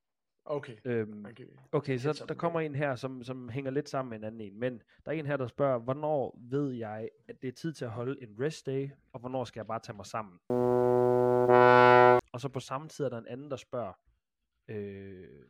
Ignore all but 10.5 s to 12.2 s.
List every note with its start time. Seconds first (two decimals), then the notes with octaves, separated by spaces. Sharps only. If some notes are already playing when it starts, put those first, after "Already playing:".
Already playing: B2
11.48 B2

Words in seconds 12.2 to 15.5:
Og så på samme tid er der en anden, der spørger, øh,